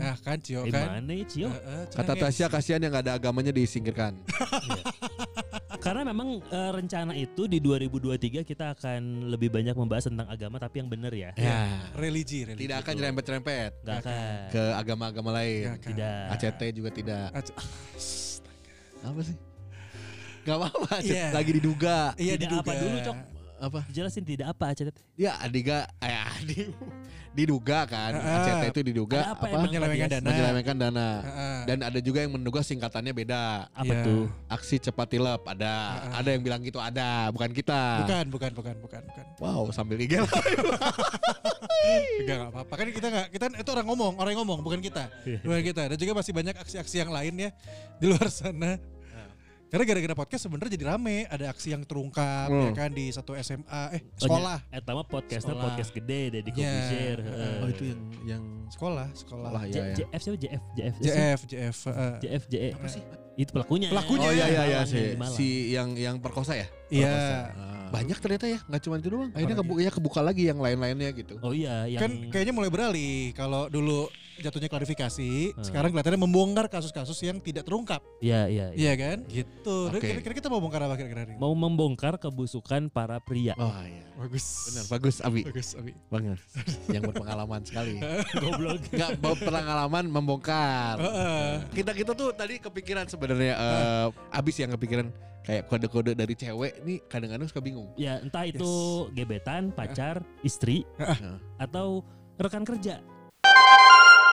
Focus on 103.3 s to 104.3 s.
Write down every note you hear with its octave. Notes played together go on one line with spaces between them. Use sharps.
G5
C6
G5
C6
F6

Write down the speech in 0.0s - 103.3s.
ah kan Cio Eh kan. mana ya Cio? Heeh, Kata cenah Tasya kasihan yang gak ada agamanya disingkirkan. Karena memang eh, rencana itu di 2023 kita akan lebih banyak membahas tentang agama tapi yang bener ya. ya. religi, religi. Tidak akan nyerempet-nyerempet Gak akan. ke agama-agama lain. Akan. Tidak. ACT juga tidak. Ac- Apa sih? Gak apa-apa. Iya. Lagi diduga. Iya Tidak diduga. apa dulu, Cok? Apa? Jelasin tidak apa Cet. Ya adiga, eh, adi- diduga kan. Ah. ACT itu diduga Ada apa apa? emang Penyelewengan Matias? dana. Menyelewengkan dana. Heeh. Dan ada juga yang menduga singkatannya beda. Apa Iya. tuh? Aksi cepat tilep ada. Ada yang bilang gitu ada, bukan kita. Bukan, bukan, bukan, bukan, bukan. Wow, sambil IG live. Enggak, enggak apa-apa. Kan kita enggak, kita itu orang ngomong, orang yang ngomong, bukan kita. Bukan kita. Dan juga masih banyak aksi-aksi yang lain ya di luar sana. Karena gara-gara podcast sebenarnya jadi rame, ada aksi yang terungkap Hmm. ya kan di satu SMA, eh sekolah, Oh, Eta mah podcastnya Sekolah. podcast gede deh di Iya. share. Oh itu yang yang sekolah, sekolah. sekolah ya. ya. JF siapa JF JF JF, JF. eh. JF JF apa sih? Itu pelakunya. Pelakunya. Oh iya iya iya si, si yang yang perkosa ya? Iya. Ah. Banyak ternyata ya, nggak cuma itu doang. Akhirnya kebuka, ya kebuka lagi yang lain-lainnya gitu. Oh iya yang Kan kayaknya mulai beralih. Kalau dulu jatuhnya klarifikasi. Sekarang kelihatannya membongkar kasus-kasus yang tidak terungkap. Iya, iya, iya. Iya kan? Gitu. Oke. Kira-kira kita mau bongkar apa kira-kira ini? Mau membongkar kebusukan para pria. Oh iya. Bagus. Benar, bagus Abi. Bagus, Abi. Banget. Yang berpengalaman sekali. Goblok. Enggak berpengalaman membongkar. Kita kita tuh tadi kepikiran sebenarnya eh, abis yang kepikiran kayak kode-kode dari cewek nih kadang-kadang suka bingung. Ya, entah itu gebetan, pacar, istri Heeh. atau rekan kerja.